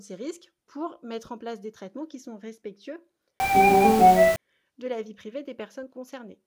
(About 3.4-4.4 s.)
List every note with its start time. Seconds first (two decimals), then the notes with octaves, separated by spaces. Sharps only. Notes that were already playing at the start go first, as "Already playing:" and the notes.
Already playing: G5
3.55 G3
3.69 G3
3.84 A3
3.99 F#3 F#5
4.14 E5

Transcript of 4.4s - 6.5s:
de la vie privée des personnes concernées.